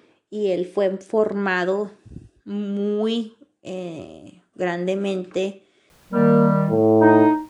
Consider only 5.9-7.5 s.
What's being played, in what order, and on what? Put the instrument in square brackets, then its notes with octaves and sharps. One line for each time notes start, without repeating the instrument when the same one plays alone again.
[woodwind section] D#3 G3 [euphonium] A#3
[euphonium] A2
[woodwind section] D#4